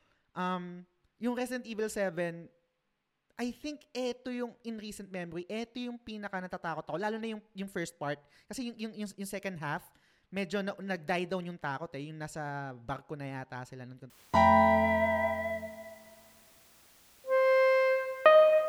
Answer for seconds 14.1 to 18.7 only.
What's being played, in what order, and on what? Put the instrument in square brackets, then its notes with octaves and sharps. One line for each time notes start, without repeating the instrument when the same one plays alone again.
[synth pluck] F2 A3 [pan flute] E5 [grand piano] G5 A#5 B5
[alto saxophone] C5
[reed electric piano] D#5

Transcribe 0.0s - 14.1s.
Um, yung Resident Evil 7, I think eto yung in recent memory, eto yung pinaka natatakot ako, lalo na yung yung first part kasi yung yung yung, yung second half medyo na, nag-die down yung takot eh, yung nasa barko na yata sila nun kung